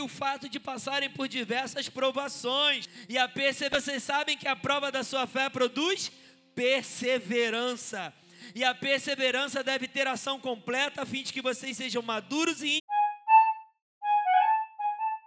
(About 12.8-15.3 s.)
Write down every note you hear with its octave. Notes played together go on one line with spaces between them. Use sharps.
G#5
A5
G#5
F#5
G#5
A5
G#5
A5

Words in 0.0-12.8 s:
o fato de passarem por diversas provações. E a perceber, vocês sabem que a prova da sua fé produz perseverança. E a perseverança deve ter ação completa a fim de que vocês sejam maduros e